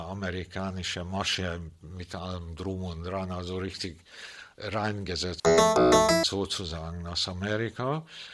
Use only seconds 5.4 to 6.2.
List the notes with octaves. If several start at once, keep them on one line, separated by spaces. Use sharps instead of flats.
E2
A3
B1
A3
E4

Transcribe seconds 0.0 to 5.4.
amerikanischen Masche mit allem Drum und Dran, also richtig reingesetzt